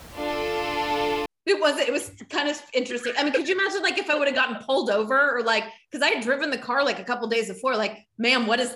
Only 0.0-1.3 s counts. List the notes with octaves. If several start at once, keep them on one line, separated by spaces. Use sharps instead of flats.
D4 F4 A4